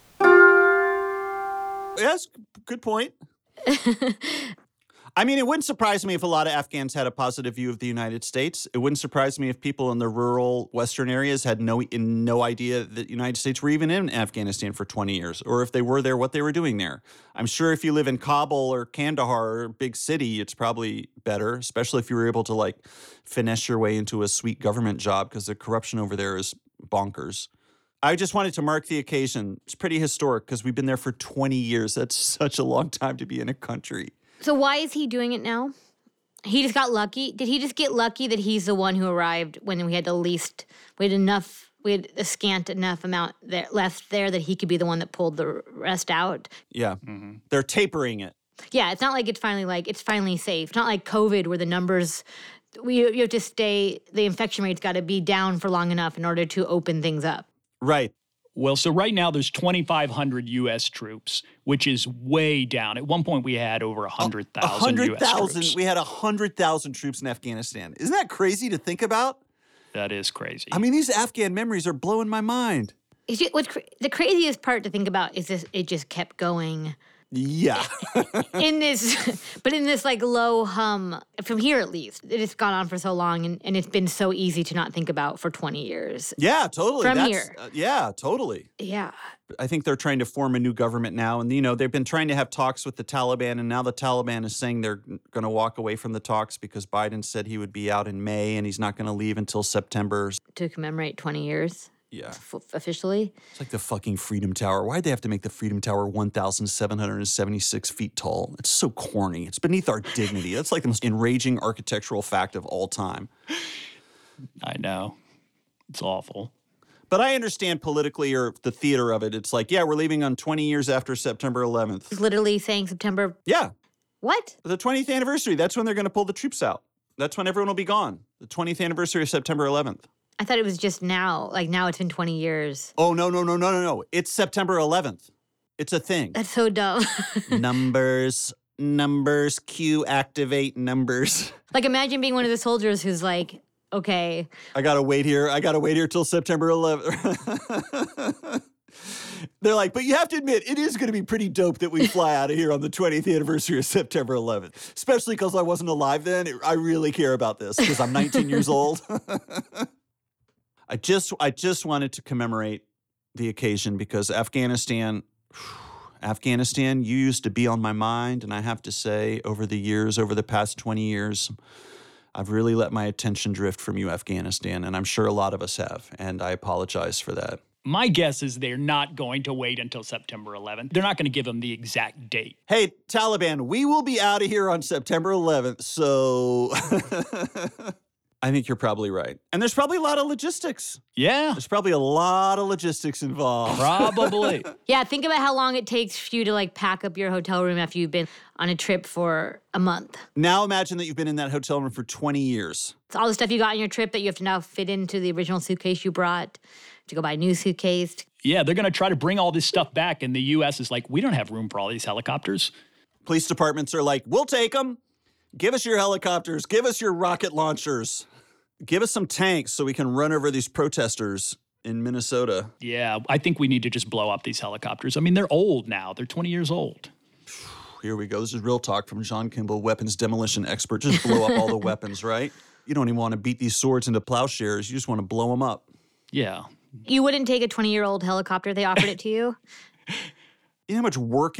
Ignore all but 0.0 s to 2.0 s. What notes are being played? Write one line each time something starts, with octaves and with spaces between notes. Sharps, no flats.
F4 G4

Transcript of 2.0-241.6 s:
that's a good point. I mean, it wouldn't surprise me if a lot of Afghans had a positive view of the United States. It wouldn't surprise me if people in the rural western areas had no no idea that the United States were even in Afghanistan for 20 years, or if they were there, what they were doing there. I'm sure if you live in Kabul or Kandahar or a big city, it's probably better, especially if you were able to like finesse your way into a sweet government job because the corruption over there is bonkers. I just wanted to mark the occasion. It's pretty historic because we've been there for 20 years. That's such a long time to be in a country. So. Why is he doing it now? He just got lucky. Did he just get lucky that he's the one who arrived when we had the least? We had enough. We had a scant enough amount there, left there that he could be the one that pulled the rest out. Yeah. Mm-hmm. They're tapering it. Yeah, it's not like it's finally like it's finally safe. It's not like COVID where the numbers we you have to stay the infection rate's got to be down for long enough in order to open things up. Right. Well, so right now there's 2,500 U.S. troops, which is way down. At one point, we had over 100,000 U.S. 100,000. troops. We had 100,000 troops in Afghanistan. Isn't that crazy to think about? that is crazy. I mean, these Afghan memories are blowing my mind. It's just, what's cra- the craziest part to think about is this it just kept going Yeah. in this but in this like low hum from here at least it has gone on for so long and, and it's been so easy to not think about for 20 years yeah, totally. From That's- here. uh, yeah, totally. yeah I think they're trying to form a new government now. And, you know, they've been trying to have talks with the Taliban. And now the Taliban is saying they're going to walk away from the talks because Biden said he would be out in May and he's not going to leave until September. to commemorate 20 years Yeah. f- officially It's like the fucking Freedom Tower. Why'd they have to make the Freedom Tower 1,776 feet tall? It's so corny. It's beneath our dignity. That's like the most enraging architectural fact of all time. I know. It's awful. But I understand politically or the theater of it. It's like, yeah, we're leaving on 20 years after September 11th. it's literally saying september Yeah, what the 20th anniversary. That's when they're going to pull the troops out. That's when everyone will be gone. The 20th anniversary of September 11th. I thought it was just now like now it's been 20 years Oh, no, no, no, no, no, no. It's September 11th. It's a thing. that's so dumb numbers, numbers, Q activate numbers. like imagine being one of the soldiers who's like okay I gotta wait here. I gotta wait here till September 11th. They're like, but you have to admit, it is going to be pretty dope that we fly out of here on the 20th anniversary of September 11th, especially because I wasn't alive then. I really care about this because I'm 19 years old. I just, I just wanted to commemorate the occasion because Afghanistan, Afghanistan, you used to be on my mind, and I have to say, over the years, over the past 20 years, I've really let my attention drift from you, Afghanistan, and I'm sure a lot of us have, and I apologize for that. My guess is they're not going to wait until September 11th. They're not going to give them the exact date. Hey, Taliban, we will be out of here on September 11th, so I think you're probably right. And there's probably a lot of logistics. Yeah, There's probably a lot of logistics involved. probably. Yeah, think about how long it takes for you to like pack up your hotel room after you've been on a trip for a month. Now imagine that you've been in that hotel room for 20 years. It's all the stuff you got on your trip that you have to now fit into the original suitcase you brought. To go buy a new suitcase. yeah, they're going to try to bring all this stuff back, and the U.S. is like, we don't have room for all these helicopters. Police departments are like, we'll take them. Give us your helicopters. Give us your rocket launchers. Give us some tanks so we can run over these protesters in Minnesota. Yeah, I think we need to just blow up these helicopters. I mean, they're old now. They're 20 years old. Here we go. This is real talk from John Kimball, weapons demolition expert. Just blow up all the weapons, right? You don't even want to beat these swords into plowshares. You just want to blow them up. Yeah. You wouldn't take a 20 year old helicopter, they offered it to you. You know how much work